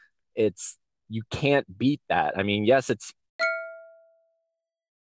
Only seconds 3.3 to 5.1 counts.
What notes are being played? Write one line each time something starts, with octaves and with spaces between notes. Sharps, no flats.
E5 F6 C#7